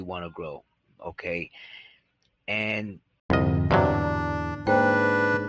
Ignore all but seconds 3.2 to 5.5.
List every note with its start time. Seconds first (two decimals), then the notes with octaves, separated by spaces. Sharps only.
3.30 C2 F2 G#2 D3 D#5
3.71 E2 G2 C3 F#3 D4 D5
4.67 G#2 A#3 D4 B4 C5 G5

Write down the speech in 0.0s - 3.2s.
want to grow. Okay. And